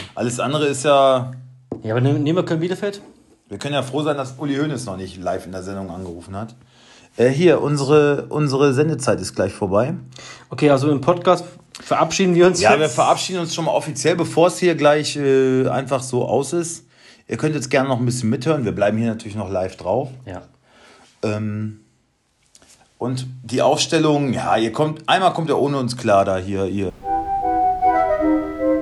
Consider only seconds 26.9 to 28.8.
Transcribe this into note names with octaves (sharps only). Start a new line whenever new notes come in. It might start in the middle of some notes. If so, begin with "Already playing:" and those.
E4 G4 B4 G5
G5
E4 G4 B4 F#5
E4 G4 B4 F#5
E5
D#5
D#4 G4 C5 E5
D#4 G4 C5